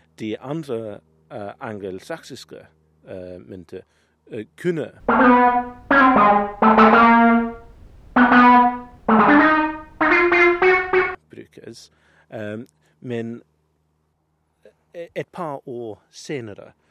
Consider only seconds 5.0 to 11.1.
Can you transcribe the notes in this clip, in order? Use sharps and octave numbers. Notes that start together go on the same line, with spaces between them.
A#3
C4
B3
C#4
C4
G#3
A3
A3
A#3
B3
B3
A3
G#3
D4
D#4
D#4
F4
F4
F#4
F#4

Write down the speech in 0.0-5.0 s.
De andre angelsaksiske mynter kunne